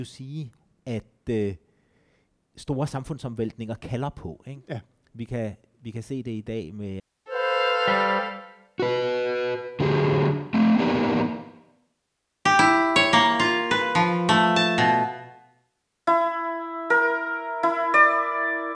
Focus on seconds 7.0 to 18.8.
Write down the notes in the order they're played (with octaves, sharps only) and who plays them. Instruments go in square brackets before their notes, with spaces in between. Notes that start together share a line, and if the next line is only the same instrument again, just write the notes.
[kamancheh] A4 F5 [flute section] B4 C5
[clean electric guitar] G3
[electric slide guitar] F#4 B4
D3 F#3 G4 G#4
A3 C4
A#3 B3 D#4 G4 A#4 D5
[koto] G4
E4
C#5
A#3
F4
B4
F3
A3
A5
B2
[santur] E4
A#4
E4
D5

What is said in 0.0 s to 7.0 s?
sige, at øh, store samfundsomvæltninger kalder på. Ikke? Ja. Vi kan vi kan se det i dag med